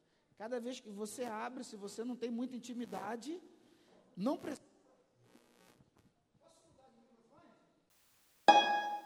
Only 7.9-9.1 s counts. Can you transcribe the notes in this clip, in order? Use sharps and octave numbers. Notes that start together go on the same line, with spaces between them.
G#5